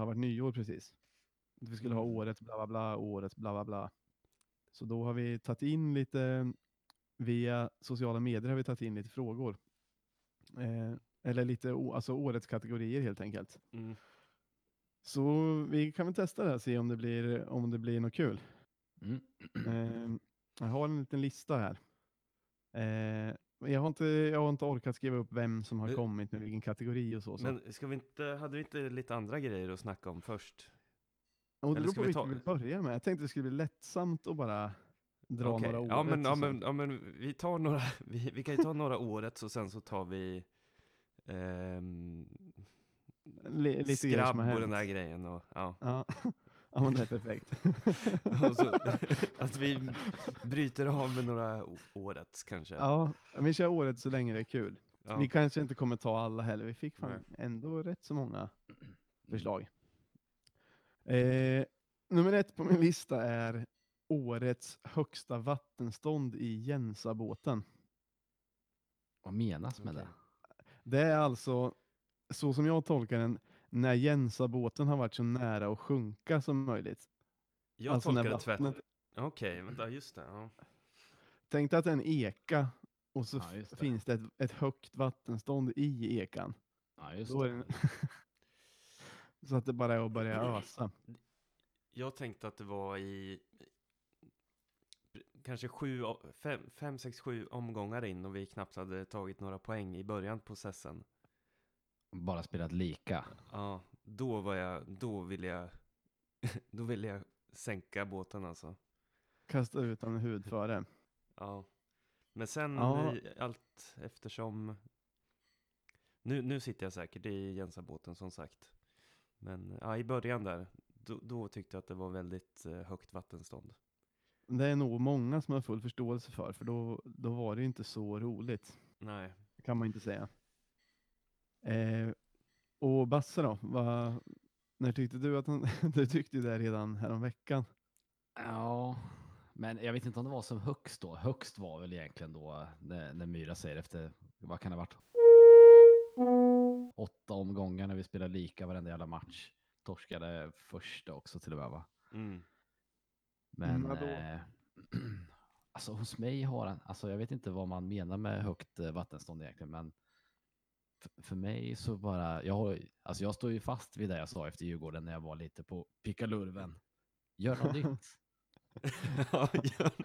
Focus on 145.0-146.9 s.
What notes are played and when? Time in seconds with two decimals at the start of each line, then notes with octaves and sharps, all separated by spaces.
145.17 A#4
146.18 B3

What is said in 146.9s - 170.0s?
åtta omgångar när vi spelade lika varenda jävla match. Torskade första också till och med va? mm. Men Mm, eh, alltså hos mig har han, alltså jag vet inte vad man menar med högt eh, vattenstånd egentligen, men för mig så bara, jag, har, alltså jag står ju fast vid det jag sa efter Djurgården när jag var lite på pickalurven. Gör något nytt. ja, gör